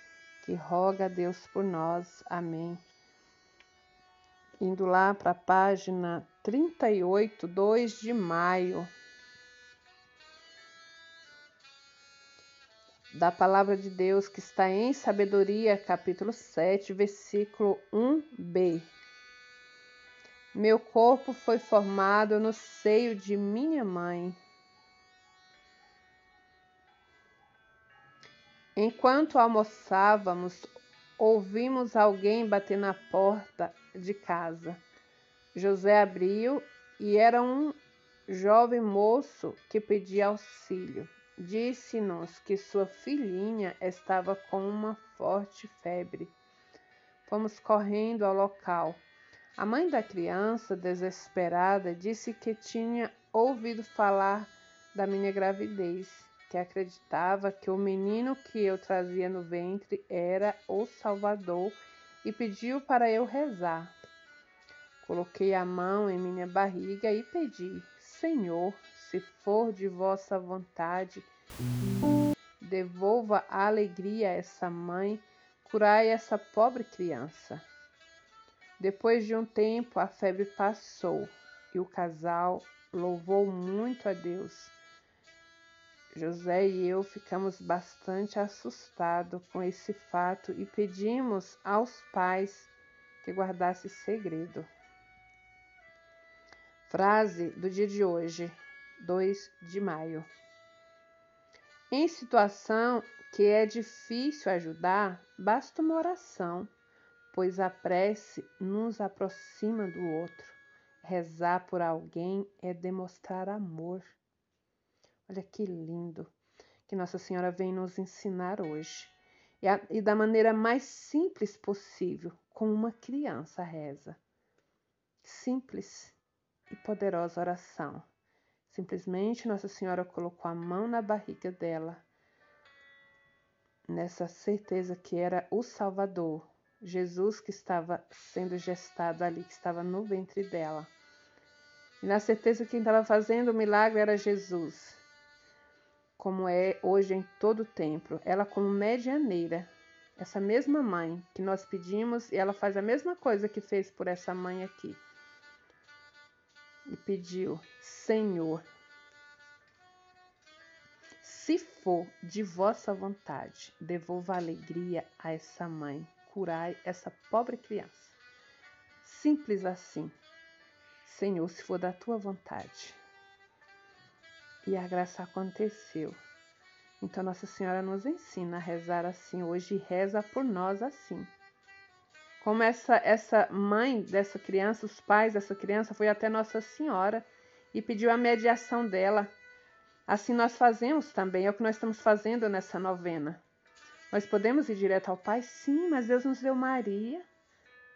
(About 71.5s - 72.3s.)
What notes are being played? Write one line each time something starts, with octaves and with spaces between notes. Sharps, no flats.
B2
G3
B2 D4